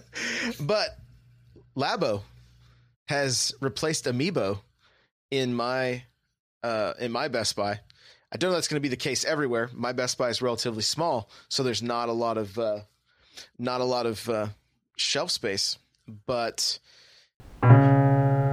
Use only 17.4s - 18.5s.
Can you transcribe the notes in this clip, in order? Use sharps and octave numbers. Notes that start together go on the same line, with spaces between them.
B2
C#3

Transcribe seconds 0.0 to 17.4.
but Labo has replaced Amiibo in my uh, in my Best Buy. I don't know that's going to be the case everywhere. My Best Buy is relatively small, so there's not a lot of uh, not a lot of uh, shelf space. But